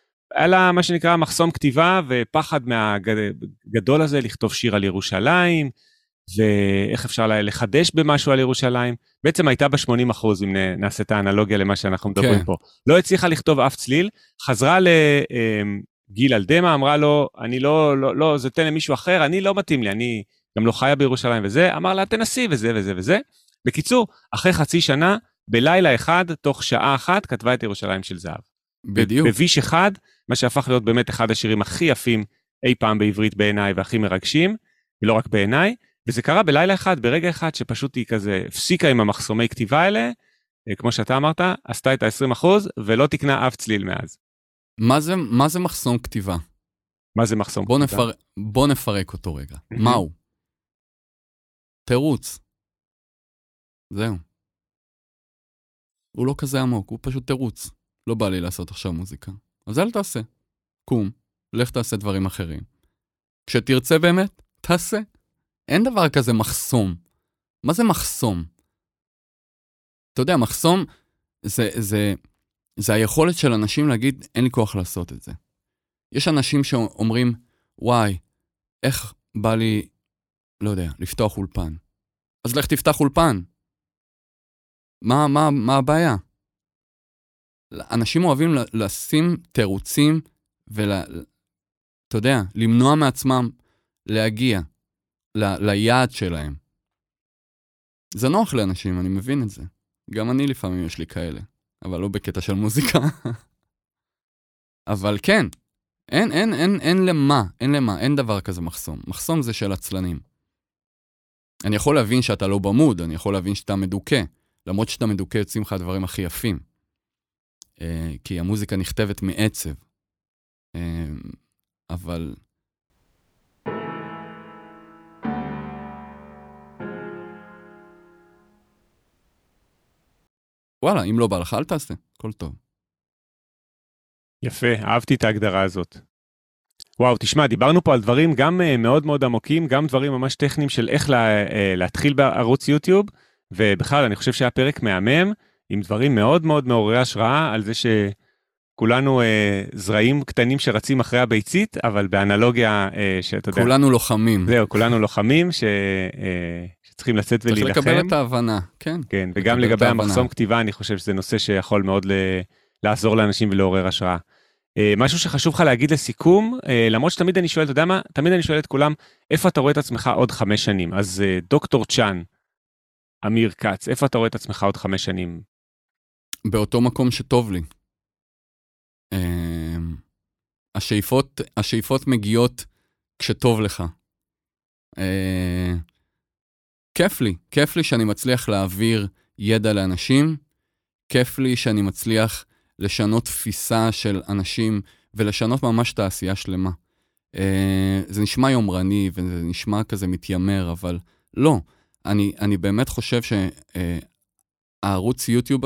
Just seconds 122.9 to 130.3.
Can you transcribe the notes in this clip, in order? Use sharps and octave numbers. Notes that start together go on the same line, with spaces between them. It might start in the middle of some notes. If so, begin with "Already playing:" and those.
G#2 E3 A3
D2 D3 G3
G#2 F3 G#3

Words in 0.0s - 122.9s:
היה לה מה שנקרא מחסום כתיבה ופחד מהגדול הזה לכתוב שיר על ירושלים, ואיך אפשר לחדש במשהו על ירושלים. בעצם הייתה ב-80 אחוז, אם נעשה את האנלוגיה למה שאנחנו מדברים כן. פה. לא הצליחה לכתוב אף צליל, חזרה לגיל אמ, אלדמה, אמרה לו, אני לא, לא, לא, זה תן למישהו אחר, אני לא מתאים לי, אני גם לא חיה בירושלים וזה, אמר לה, תנסי וזה וזה וזה. בקיצור, אחרי חצי שנה, בלילה אחד, תוך שעה אחת, כתבה את ירושלים של זהב. בדיוק. בביש אחד, מה שהפך להיות באמת אחד השירים הכי יפים אי פעם בעברית בעיניי והכי מרגשים, ולא רק בעיניי, וזה קרה בלילה אחד, ברגע אחד שפשוט היא כזה הפסיקה עם המחסומי כתיבה האלה, אה, כמו שאתה אמרת, עשתה את ה-20% ולא תקנה אף צליל מאז. מה זה, מה זה מחסום כתיבה? מה זה מחסום בוא כתיבה? נפר... בוא נפרק אותו רגע. מהו? תירוץ. זהו. הוא לא כזה עמוק, הוא פשוט תירוץ. לא בא לי לעשות עכשיו מוזיקה. אז אל תעשה. קום, לך תעשה דברים אחרים. כשתרצה באמת, תעשה. אין דבר כזה מחסום. מה זה מחסום? אתה יודע, מחסום זה, זה, זה היכולת של אנשים להגיד, אין לי כוח לעשות את זה. יש אנשים שאומרים, וואי, איך בא לי, לא יודע, לפתוח אולפן. אז לך תפתח אולפן. מה, מה, מה הבעיה? אנשים אוהבים לשים תירוצים ואתה יודע, למנוע מעצמם להגיע. ל, ליעד שלהם. זה נוח לאנשים, אני מבין את זה. גם אני לפעמים יש לי כאלה, אבל לא בקטע של מוזיקה. אבל כן, אין, אין, אין, אין למה, אין למה, אין דבר כזה מחסום. מחסום זה של עצלנים. אני יכול להבין שאתה לא במוד, אני יכול להבין שאתה מדוכא. למרות שאתה מדוכא יוצאים לך הדברים הכי יפים. Uh, כי המוזיקה נכתבת מעצב. Uh, אבל